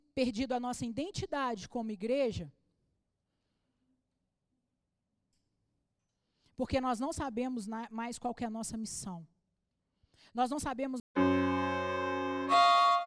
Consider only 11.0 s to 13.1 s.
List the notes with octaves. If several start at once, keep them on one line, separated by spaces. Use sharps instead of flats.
F#2 C5
D#5 F5 C#6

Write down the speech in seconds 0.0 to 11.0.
perdido a nossa identidade como igreja porque nós não sabemos mais qual é a nossa missão. Nós não sabemos